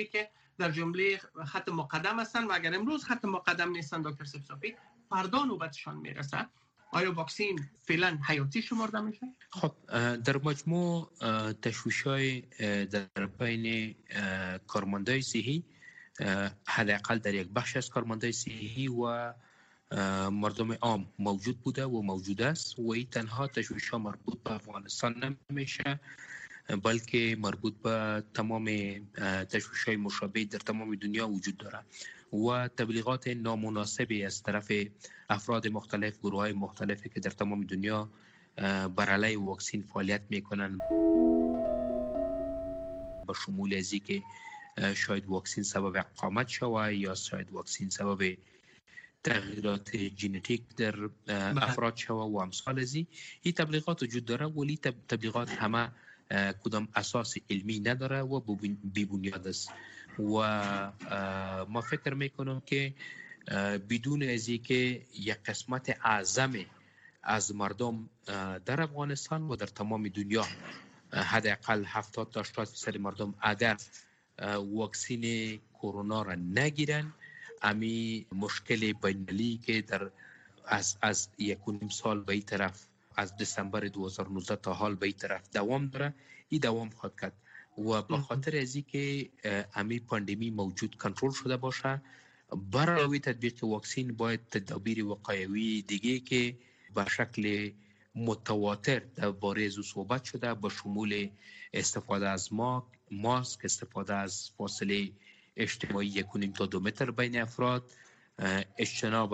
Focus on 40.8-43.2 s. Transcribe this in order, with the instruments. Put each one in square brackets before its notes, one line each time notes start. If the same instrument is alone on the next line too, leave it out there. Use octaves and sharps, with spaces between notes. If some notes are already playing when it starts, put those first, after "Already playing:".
Already playing: [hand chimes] E5
E4 G#4
B3
F#4
E5
B3 D#5
F#4
C#4 E5
F#4
C#4
F#4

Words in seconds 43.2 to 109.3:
به شمول ازی که شاید واکسین سبب اقامت شود یا شاید واکسین سبب تغییرات ژنتیک در بله. افراد شوه و امثال ازی این. تبلیغات وجود داره ولی تبلیغات همه کدام اساس علمی نداره و بیبنیاد است. و ما فکر میکنم که بدون از که یک قسمت اعظم از مردم در افغانستان و در تمام دنیا حداقل 70 تا 80 درصد مردم اگر واکسین کرونا را نگیرن امی مشکل بینالی که در از از یک سال به این طرف از دسامبر 2019 تا حال به این طرف دوام داره این دوام خواهد کرد. و به خاطر از که امی پاندمی موجود کنترل شده باشه برای تطبیق واکسین باید تدابیر وقایوی دیگه که به شکل متواتر در باره از صحبت شده با شمول استفاده از ماسک استفاده از فاصله اجتماعی یکونیم تا دو متر بین افراد. اجتناب